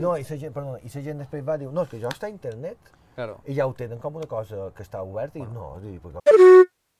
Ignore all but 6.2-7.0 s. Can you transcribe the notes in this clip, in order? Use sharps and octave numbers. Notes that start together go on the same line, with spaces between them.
D5
A4
F#4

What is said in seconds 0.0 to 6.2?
I no, i la gent, perdona, i la gent després va dir, no, és que jo està a internet, Claro. i ja ho tenen com una cosa que està oberta, i no, a dir, perquè